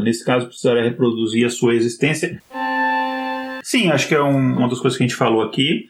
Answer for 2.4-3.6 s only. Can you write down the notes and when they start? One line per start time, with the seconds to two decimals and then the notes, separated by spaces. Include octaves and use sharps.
2.53 C4 A5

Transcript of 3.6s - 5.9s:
Sim, acho que é um, uma das coisas que a gente falou aqui.